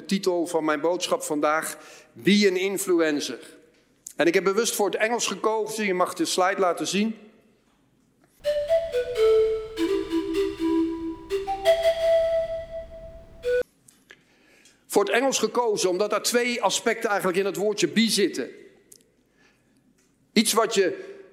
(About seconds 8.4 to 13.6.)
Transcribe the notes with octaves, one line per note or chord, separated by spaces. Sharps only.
D5
E5
B4
A4
E4
G4
E4
G4
E4
G4
G5
E5
E5
E5
B4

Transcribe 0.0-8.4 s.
titel van mijn boodschap vandaag. Be an influencer. En ik heb bewust voor het Engels gekozen. Je mag de slide laten zien.